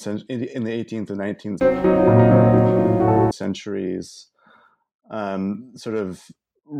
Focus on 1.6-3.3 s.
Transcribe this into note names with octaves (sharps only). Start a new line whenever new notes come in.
F#3 C4
F#3 D#4
F4
A#2 D#4
D#4
F#3 C4
C4
F#3 D#4
A2 F4
A2 F#4
A4
F#4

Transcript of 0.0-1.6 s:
century, in the 18th and 19th